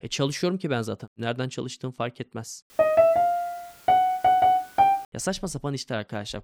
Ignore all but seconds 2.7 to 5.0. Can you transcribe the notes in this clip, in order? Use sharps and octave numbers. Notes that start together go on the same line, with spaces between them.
D#5
E5
F5
F#5
F#5
F#5
G5